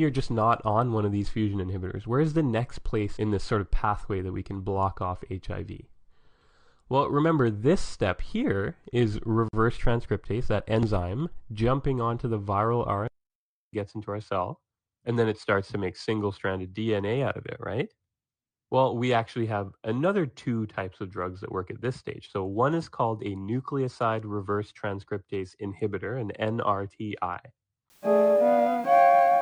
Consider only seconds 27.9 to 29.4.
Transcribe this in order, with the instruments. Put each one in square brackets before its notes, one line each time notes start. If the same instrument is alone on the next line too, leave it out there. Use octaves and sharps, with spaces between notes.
[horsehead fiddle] A3 G#4 [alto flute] D5
[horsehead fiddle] B3 F5
[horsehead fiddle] C#5 G5 [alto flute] F5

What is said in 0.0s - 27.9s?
you're just not on one of these fusion inhibitors. Where's the next place in this sort of pathway that we can block off HIV? Well, remember this step here is reverse transcriptase, that enzyme jumping onto the viral RNA gets into our cell, and then it starts to make single-stranded DNA out of it, right? Well, we actually have another two types of drugs that work at this stage. So one is called a nucleoside reverse transcriptase inhibitor, an NRTI.